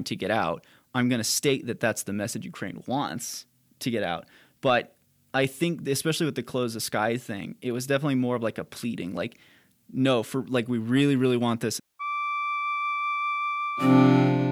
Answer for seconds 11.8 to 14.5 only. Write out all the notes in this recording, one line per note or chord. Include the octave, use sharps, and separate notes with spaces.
D6
C3 F3 C4 D4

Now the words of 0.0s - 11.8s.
to get out. I'm going to state that that's the message Ukraine wants to get out. But I think, especially with the close the sky thing, it was definitely more of like a pleading, like no, for like we really, really want this.